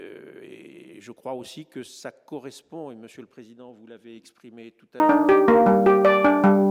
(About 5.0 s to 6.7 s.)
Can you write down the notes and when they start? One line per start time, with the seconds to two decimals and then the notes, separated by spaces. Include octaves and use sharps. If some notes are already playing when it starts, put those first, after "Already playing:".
Already playing: D#4
5.09 D4
5.29 G4
5.48 A#3
5.66 G3
5.86 G4
6.05 D5
6.24 D4
6.44 G3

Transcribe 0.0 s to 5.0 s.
je crois aussi que ça correspond, et Monsieur le Président, vous l'avez exprimé tout à